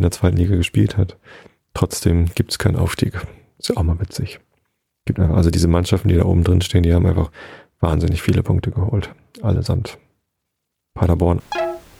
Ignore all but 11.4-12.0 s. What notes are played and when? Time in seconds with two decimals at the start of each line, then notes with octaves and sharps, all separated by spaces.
11.52 G#5
11.55 F4
11.58 E5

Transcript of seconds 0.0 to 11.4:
der zweiten Liga gespielt hat. Trotzdem gibt es keinen Aufstieg. Ist ja auch mal witzig. Gibt einfach, also diese Mannschaften, die da oben drin stehen, die haben einfach wahnsinnig viele Punkte geholt. Allesamt. Paderborn